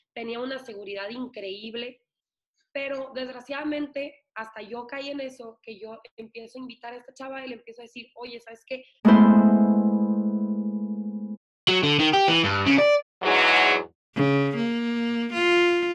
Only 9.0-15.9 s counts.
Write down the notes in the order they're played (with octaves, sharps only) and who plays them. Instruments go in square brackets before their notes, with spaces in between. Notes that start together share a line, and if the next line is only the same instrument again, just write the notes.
[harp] G#3 A3 B3 E4 C5
[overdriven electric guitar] F#3
D3
D#3
G4
E3
G2
C#3
D5
[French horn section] E2 G#2 F#3
[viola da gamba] C#3
A#3
F4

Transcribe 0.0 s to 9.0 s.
tenía una seguridad increíble. Pero desgraciadamente, hasta yo caí en eso, que yo empiezo a invitar a esta chava y le empiezo a decir, oye, ¿sabes qué?